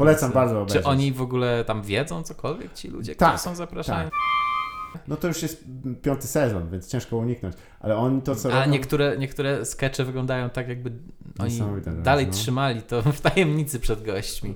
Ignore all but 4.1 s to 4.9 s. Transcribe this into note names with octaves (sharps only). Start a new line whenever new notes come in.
C6 D6 D#6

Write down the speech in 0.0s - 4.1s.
Polecam bardzo Czy obejrzeć. oni w ogóle tam wiedzą cokolwiek, ci ludzie, Tak, którzy są zapraszani?